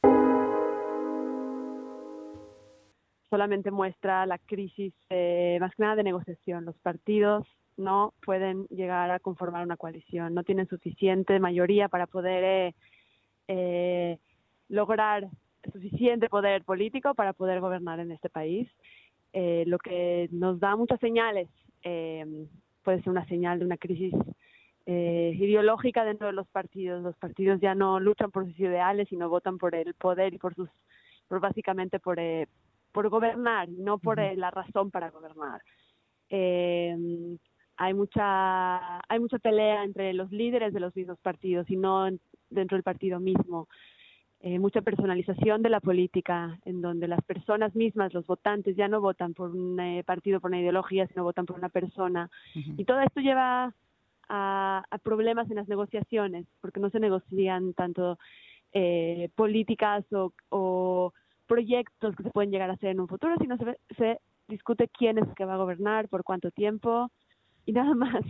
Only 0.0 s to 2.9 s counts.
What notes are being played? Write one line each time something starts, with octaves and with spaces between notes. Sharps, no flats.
C4 D#4 G#4 A#4 B4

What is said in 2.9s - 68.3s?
solamente muestra la crisis eh, más que nada de negociación. Los partidos no pueden llegar a conformar una coalición, no tienen suficiente mayoría para poder lograr suficiente poder político para poder gobernar en este país, lo que nos da muchas señales puede ser una señal de una crisis eh, ideológica dentro de los partidos. Los partidos ya no luchan por sus ideales, sino votan por el poder y por sus, por básicamente por, eh, por gobernar, no por eh, la razón para gobernar. hay mucha hay mucha pelea entre los líderes de los mismos partidos y no dentro del partido mismo. Eh, mucha personalización de la política, en donde las personas mismas, los votantes, ya no votan por un eh, partido, por una ideología, sino votan por una persona. Y todo esto lleva a, problemas en las negociaciones, porque no se negocian tanto eh, políticas o, proyectos que se pueden llegar a hacer en un futuro, sino se, se discute quién es que va a gobernar, por cuánto tiempo, y nada más.